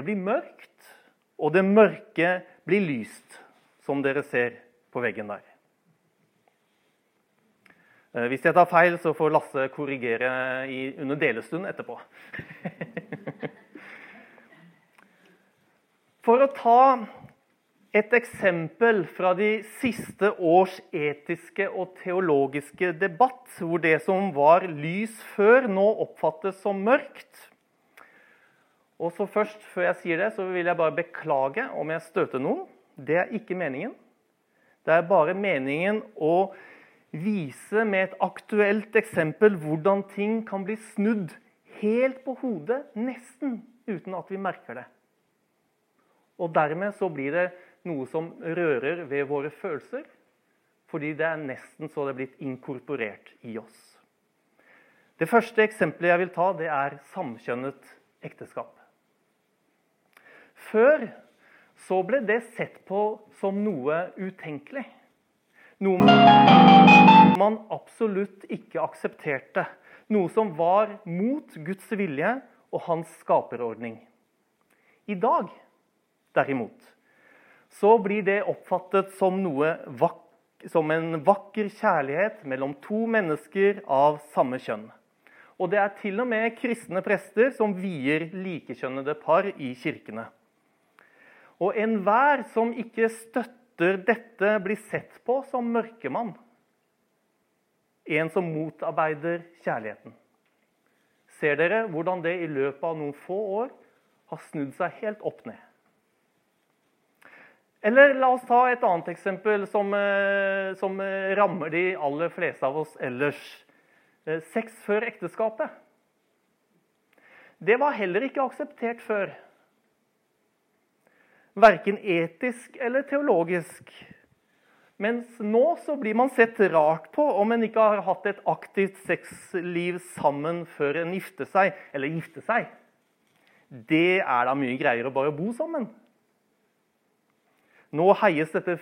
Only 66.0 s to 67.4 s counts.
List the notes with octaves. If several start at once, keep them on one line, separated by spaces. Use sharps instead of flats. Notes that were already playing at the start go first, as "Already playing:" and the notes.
Already playing: E2 C#3 G#3 B3
F5
G#5
G2 D3 F3 B3 G5
G5
G#5
A5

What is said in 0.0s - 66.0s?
blir mørkt, og det mørke blir lyst, som dere ser på veggen der. Eh, hvis jeg tar feil, så får Lasse korrigere under delestund etterpå. For å ta et eksempel fra de siste års etiske og teologiske debatt, hvor det som var lys før, nå oppfattes som mørkt. Og så først, Før jeg sier det, så vil jeg bare beklage om jeg støter noen. Det er ikke meningen. Det er bare meningen å vise med et aktuelt eksempel hvordan ting kan bli snudd helt på hodet, nesten uten at vi merker det. Og dermed så blir det noe som rører ved våre følelser, fordi det er nesten så det er blitt inkorporert i oss. Det første eksempelet jeg vil ta, det er samkjønnet ekteskap. Før så ble det sett på som noe utenkelig. Noe